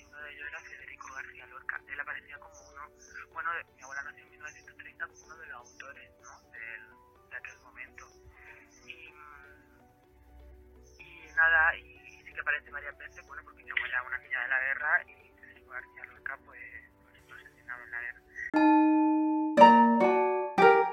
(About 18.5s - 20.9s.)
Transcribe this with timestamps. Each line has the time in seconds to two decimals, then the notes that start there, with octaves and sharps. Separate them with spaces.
18.54 D#4 A5
19.57 A#3 D5 A#5
20.00 F#4 D5 A5
20.58 G4 A#4 G#5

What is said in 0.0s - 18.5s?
uno de ellos era Federico García Lorca. Él aparecía como uno, bueno, mi abuela nació en 1930 como uno de los autores, ¿no? Del, de aquel momento. Y, y nada, y que aparece varias veces, bueno, porque mi abuela es una niña de la guerra y Federico García Lorca pues, pues fue asesinado en la guerra.